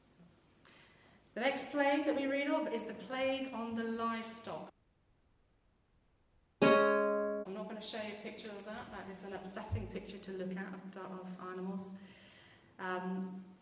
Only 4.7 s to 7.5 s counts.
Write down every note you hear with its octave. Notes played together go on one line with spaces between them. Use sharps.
G#3 C#4 C#5 D#5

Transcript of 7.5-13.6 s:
I'm not going to show you a picture of that. That is an upsetting picture to look at of, of animals. Um,